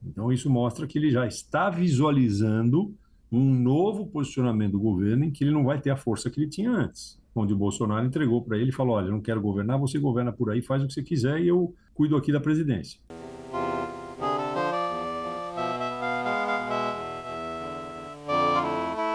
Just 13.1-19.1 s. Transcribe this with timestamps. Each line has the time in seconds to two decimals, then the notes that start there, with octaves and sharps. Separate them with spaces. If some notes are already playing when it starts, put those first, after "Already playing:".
Already playing: E2
13.19 C3
13.53 E2 F4
13.87 C3
14.21 D3 G#4
14.38 A4
14.55 F3 C5
14.72 D5
14.89 E2
15.23 F3
15.56 B2 E5
15.80 E5
15.90 B3
16.02 F5
16.25 G#3 F5
16.48 F5
16.59 B2
16.70 E5
16.93 E2
17.27 E2
17.60 D3
17.95 D3
18.28 F2 D5
18.55 F4
18.63 A3 E4
18.97 E4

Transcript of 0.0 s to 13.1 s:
Então, isso mostra que ele já está visualizando um novo posicionamento do governo em que ele não vai ter a força que ele tinha antes. Onde o Bolsonaro entregou para ele e falou: Olha, eu não quero governar, você governa por aí, faz o que você quiser e eu cuido aqui da presidência.